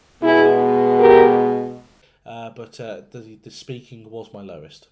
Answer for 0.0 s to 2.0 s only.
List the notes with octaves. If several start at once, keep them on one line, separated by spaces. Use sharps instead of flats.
B2 G#3 B3 E4 G#4
G4 A#4